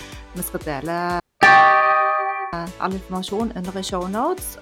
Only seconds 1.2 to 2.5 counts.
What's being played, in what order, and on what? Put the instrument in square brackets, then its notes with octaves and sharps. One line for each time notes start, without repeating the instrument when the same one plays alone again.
[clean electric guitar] G4 [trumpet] D#5 [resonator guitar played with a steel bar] G5 [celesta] C#6 A6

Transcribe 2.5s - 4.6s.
all informasjon under i shownotes.